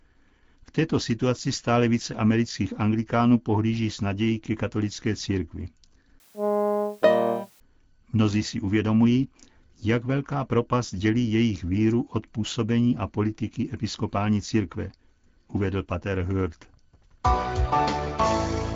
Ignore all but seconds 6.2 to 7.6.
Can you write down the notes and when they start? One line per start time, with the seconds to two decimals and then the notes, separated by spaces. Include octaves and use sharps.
6.37 G#3
7.03 A#2 G3 D#5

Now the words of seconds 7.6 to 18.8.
Mnozí si uvědomují, jak velká propast dělí jejich víru od působení a politiky episkopální církve, uvedl pater Hurt.